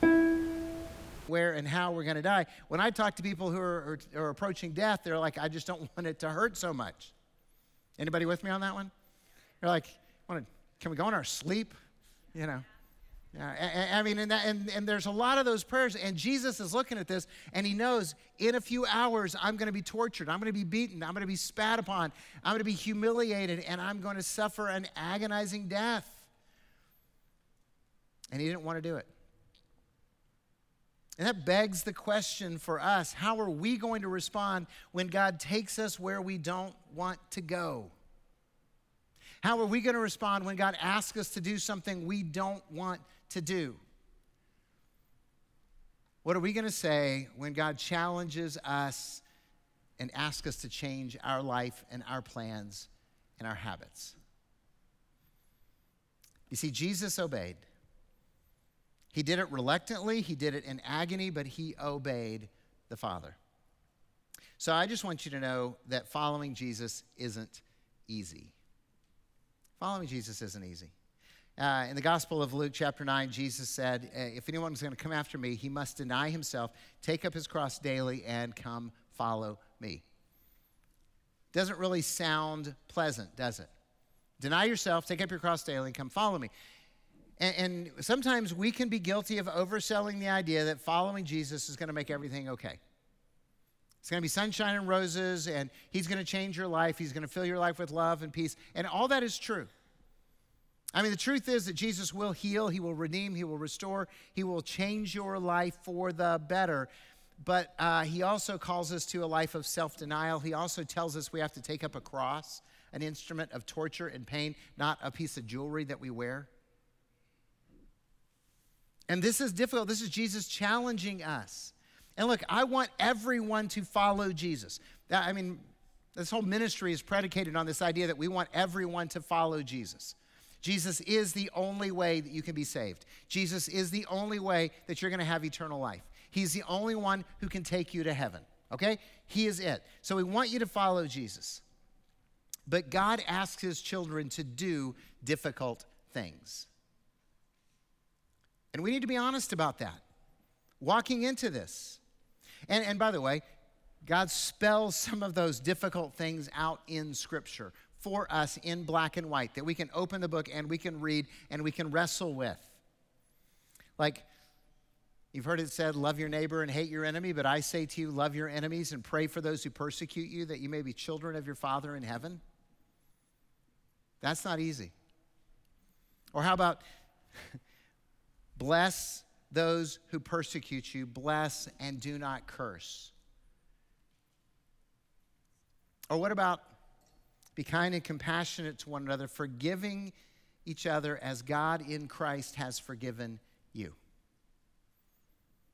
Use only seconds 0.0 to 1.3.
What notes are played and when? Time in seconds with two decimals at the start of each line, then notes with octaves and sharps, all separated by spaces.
0.03 E4